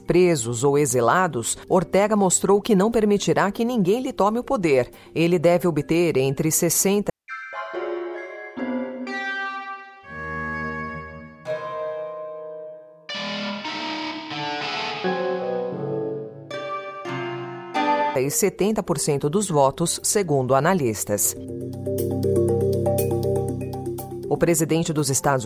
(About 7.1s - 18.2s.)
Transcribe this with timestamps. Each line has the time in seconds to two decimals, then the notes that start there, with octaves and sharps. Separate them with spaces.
7.28 E6 F#6 G6 A6 C7 D7
7.53 C#5 E5 G#5 C6 C#6 F6
7.73 F4 F#4 G#4 C#5 D5 F#5
8.14 D#5 G#6 C7
8.57 B3 C4 D#4 G4 C5 C#5
9.07 G4
10.07 D#2 C#5
11.45 E3 D#4 A#4 C5
13.10 G#3 D5
13.65 D#4 E5
14.31 D3
14.63 G#4 A4 E5 G#5
15.04 F#3 C4 F#4 G#6
15.41 B2
15.72 A2 C#3
16.51 G4 D5
17.05 C3 F#3 F4
17.74 G3 B3 D4 G#4 G5 A5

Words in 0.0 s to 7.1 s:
presos ou exilados, Ortega mostrou que não permitirá que ninguém lhe tome o poder. Ele deve obter entre 60%